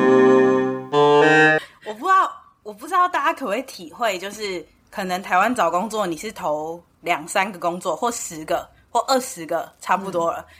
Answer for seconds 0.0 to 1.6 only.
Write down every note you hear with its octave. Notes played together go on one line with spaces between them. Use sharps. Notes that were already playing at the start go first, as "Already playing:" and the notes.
Already playing: C3 G3 A#3 D#4 G4
D3
D#3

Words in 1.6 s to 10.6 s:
我不知道，我不知道大家可不可以体会，就是可能台湾找工作，你是投两三个工作，或十个，或二十个，差不多了。